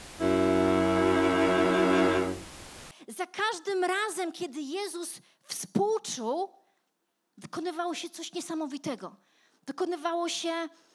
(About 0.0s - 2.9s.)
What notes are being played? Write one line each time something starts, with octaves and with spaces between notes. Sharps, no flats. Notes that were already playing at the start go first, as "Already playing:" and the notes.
F#2 E4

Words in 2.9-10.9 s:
Za każdym razem, kiedy Jezus współczuł, wykonywało się coś niesamowitego. Wykonywało się